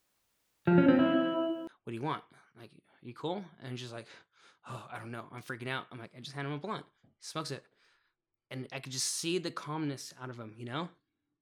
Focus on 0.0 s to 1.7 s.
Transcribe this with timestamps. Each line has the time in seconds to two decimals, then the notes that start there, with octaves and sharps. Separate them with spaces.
0.67 F3
0.78 C#4
0.88 C4
0.99 E4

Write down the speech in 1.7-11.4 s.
"What do you want? Like, you cool?" And he's just like, "Oh, I don't know. I'm freaking out." I'm like, "I just hand him a blunt. He smokes it." And I could just see the calmness out of him, you know?